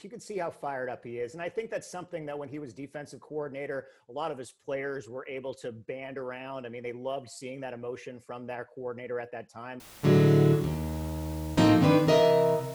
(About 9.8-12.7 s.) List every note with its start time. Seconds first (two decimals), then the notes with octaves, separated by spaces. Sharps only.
10.03 A2 D3 F#3 G#3
10.64 D#2
11.57 A2 F3 A#3 C4 D#4
11.81 D#3 C4 D4 B4
12.07 C3 E3 A#4 D#5 E5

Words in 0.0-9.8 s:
You can see how fired up he is. And I think that's something that when he was defensive coordinator, a lot of his players were able to band around. I mean, they loved seeing that emotion from their coordinator at that time.